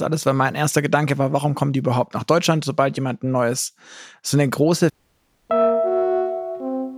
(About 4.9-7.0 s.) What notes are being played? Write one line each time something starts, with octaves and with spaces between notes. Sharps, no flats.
A#3 E5
F#4
C4